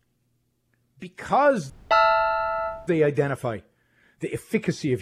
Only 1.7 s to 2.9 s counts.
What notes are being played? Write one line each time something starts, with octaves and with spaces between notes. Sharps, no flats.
E5 A5 E6 F6